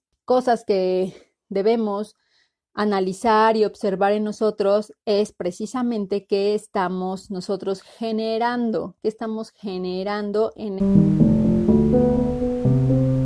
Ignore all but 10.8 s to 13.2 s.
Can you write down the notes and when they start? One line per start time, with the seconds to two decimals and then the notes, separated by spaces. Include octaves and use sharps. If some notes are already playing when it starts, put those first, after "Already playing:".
Already playing: G3
10.95 D#3
11.20 F1
11.44 F3
11.68 D2
11.93 B3
12.17 B3
12.41 B3
12.65 C3
12.89 C4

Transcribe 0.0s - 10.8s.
cosas que debemos analizar y observar en nosotros es precisamente qué estamos nosotros generando, qué estamos generando en